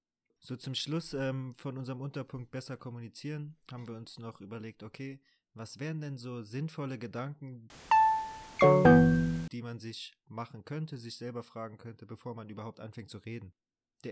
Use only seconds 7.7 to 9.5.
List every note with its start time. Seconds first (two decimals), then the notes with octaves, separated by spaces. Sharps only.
7.91 A5
8.59 D3 F#3 C#6 C7
8.85 G1 E3 B3 G6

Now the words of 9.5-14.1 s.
die man sich machen könnte, sich selber fragen könnte, bevor man überhaupt anfängt zu reden? Der